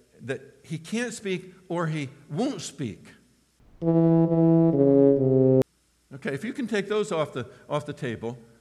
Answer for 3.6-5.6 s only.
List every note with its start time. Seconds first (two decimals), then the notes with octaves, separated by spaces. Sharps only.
3.83 E3
4.28 E3
4.73 C#3
5.19 C3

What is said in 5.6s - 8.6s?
Okay, if you can take those off the, off the table,